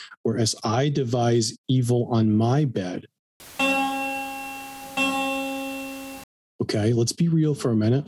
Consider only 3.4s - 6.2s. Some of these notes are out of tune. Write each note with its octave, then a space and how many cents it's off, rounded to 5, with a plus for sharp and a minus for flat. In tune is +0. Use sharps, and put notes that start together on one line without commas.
C#4 -40
C#4 -45